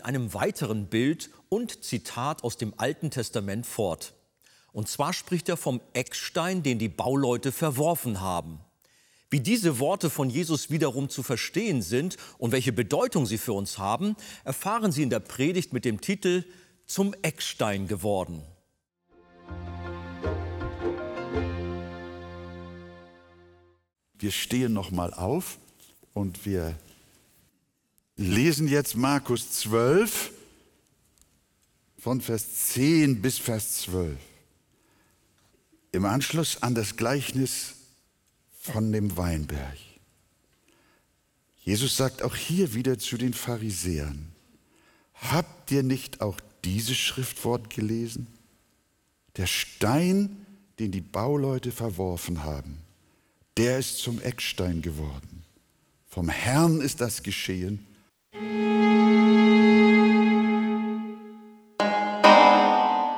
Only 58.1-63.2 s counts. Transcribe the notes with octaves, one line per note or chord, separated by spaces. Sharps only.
A3 G#4
G#3
G#3 B3 C4 D4 D#4